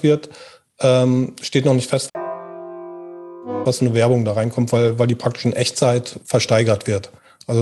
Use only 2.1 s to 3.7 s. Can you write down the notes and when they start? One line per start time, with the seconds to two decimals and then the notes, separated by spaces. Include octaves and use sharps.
2.15 F3 G4 B4 E5
3.45 G#2 B3